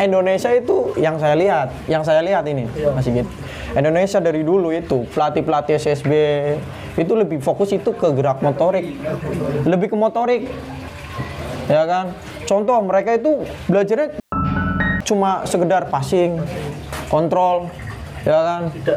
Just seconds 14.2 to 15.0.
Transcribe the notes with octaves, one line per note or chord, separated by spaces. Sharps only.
G1 F2 C#3 E6
F#6
A#6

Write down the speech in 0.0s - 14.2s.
Indonesia itu yang saya lihat, yang saya lihat ini masih gitu. Indonesia dari dulu itu pelatih-pelatih SSB itu lebih fokus itu ke gerak motorik, lebih ke motorik, ya kan. Contoh mereka itu belajarnya